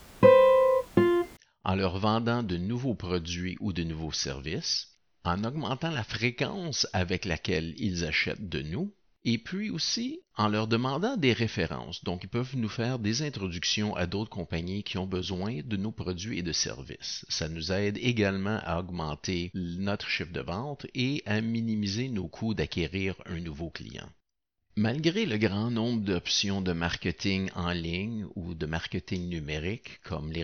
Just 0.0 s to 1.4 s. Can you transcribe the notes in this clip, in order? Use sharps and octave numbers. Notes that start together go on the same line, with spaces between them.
B4 C5
F4